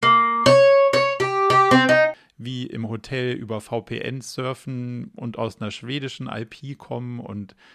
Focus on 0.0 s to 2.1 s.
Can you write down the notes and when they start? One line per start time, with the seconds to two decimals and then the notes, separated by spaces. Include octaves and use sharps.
0.03 A#3
0.46 C#5
0.93 C#5
1.20 G4
1.50 G4
1.71 C4
1.89 D#4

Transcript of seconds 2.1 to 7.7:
wie im Hotel über VPN surfen und aus einer schwedischen IP kommen und